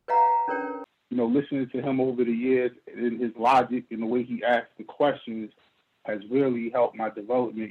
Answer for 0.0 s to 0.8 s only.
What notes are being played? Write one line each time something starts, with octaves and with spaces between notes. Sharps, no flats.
B4 C#5 D#5 F5 F#5 A#5
C#4 D4 A#4 B4 C#5 G5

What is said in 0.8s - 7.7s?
you know, listening to him over the years and his logic and the way he asks the questions has really helped my development.